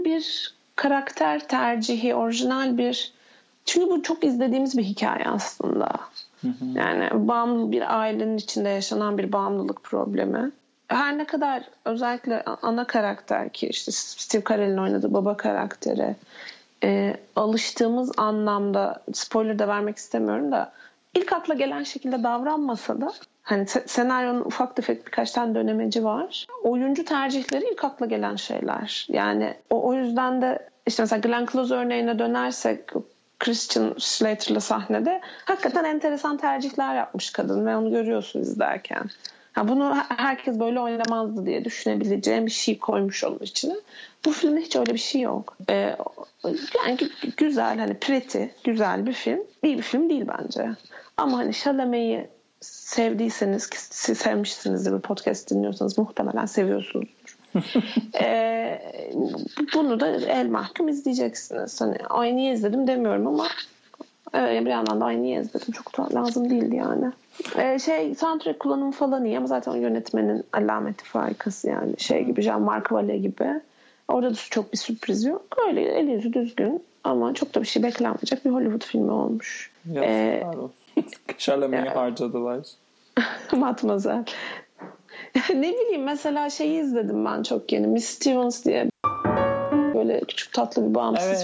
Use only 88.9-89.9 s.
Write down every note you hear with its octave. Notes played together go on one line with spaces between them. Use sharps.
D6
D#1
C#5
D4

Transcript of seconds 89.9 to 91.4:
böyle küçük tatlı bir bağımsız